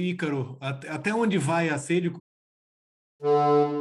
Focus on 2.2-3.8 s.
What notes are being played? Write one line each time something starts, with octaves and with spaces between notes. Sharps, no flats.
D3